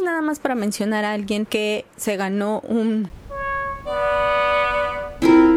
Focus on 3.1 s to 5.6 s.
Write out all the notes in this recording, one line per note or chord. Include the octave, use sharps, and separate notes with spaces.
C#5
B3 D5
C4 E4 F4 A#4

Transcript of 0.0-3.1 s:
es nada más para mencionar a alguien que se ganó un